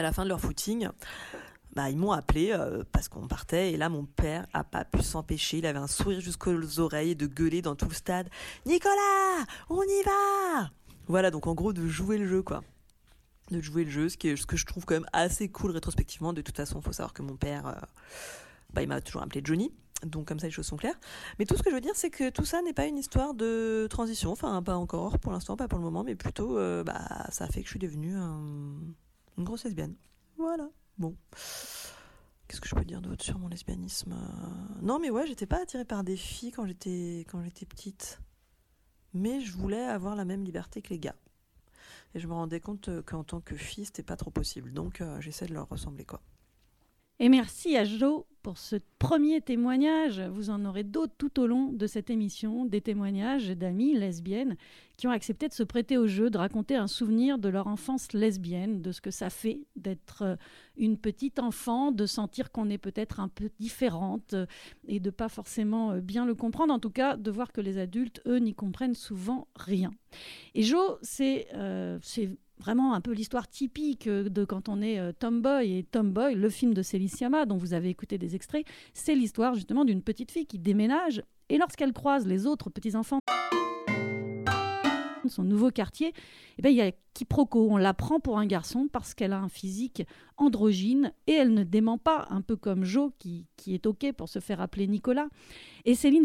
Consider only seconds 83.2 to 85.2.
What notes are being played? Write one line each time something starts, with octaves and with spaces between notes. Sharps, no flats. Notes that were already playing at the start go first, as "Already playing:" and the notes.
F4 D5 F#5 D#6 E6
A#3 E4 F4 C6
A2 C3 G#3 C7
G2 G4 G5 E6
C#4 D4 E4 D5 D#5 F#5 D#6